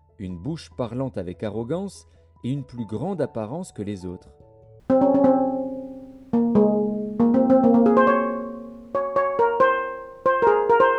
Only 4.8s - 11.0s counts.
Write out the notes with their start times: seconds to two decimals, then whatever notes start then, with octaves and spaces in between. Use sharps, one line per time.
4.90 C4
5.01 C#4
5.15 C#4
5.24 C4
6.33 A#3
6.55 G#3
7.20 A#3
7.34 C4
7.50 C4
7.64 A#3
7.74 A#3
7.86 G#4
7.97 C5
8.07 C#5
8.95 C#5
9.16 C#5
9.39 A#4
9.60 C5
10.26 C5
10.42 A#4
10.47 G#4
10.70 A#4
10.80 C5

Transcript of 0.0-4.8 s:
une bouche parlante avec arrogance et une plus grande apparence que les autres.